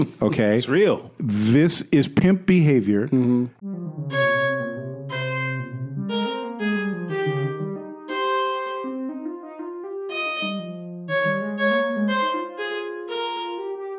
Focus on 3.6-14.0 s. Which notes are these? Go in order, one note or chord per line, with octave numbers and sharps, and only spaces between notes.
G3
F3
D#3
C#3
C3 C#5
A#2
C3
C3
A#2
C3
C#3
C3 C5
A#2
C3
C#3
G3
G#3 A#4
C4
A#3
G#3 G#4
G3
F3
D#3 G4
C#3
D#3
G3
D#4
D#4
G4 C5
G4
C4
D#4
F4
D#4
F4
G4
F4 D#5
D#4
G3
F3
D#3 C#5
G3
G#3
G#3 C#5
A#3
A#3
G#3
C5
D#4
F4
F4
G#4
A#4
G4
G4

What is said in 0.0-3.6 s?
Okay, It's real. this is pimp behavior, Mm-hmm.